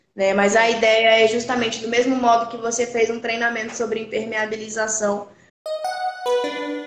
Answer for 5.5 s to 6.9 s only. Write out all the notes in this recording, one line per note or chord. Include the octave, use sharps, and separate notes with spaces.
D#5
F#5
B4
D4